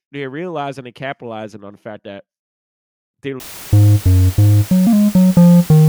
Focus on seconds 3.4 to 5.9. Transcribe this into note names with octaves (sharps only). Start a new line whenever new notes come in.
G#2
F#2
G#2
F#3
A#3
G#3
F#3
F3
D#3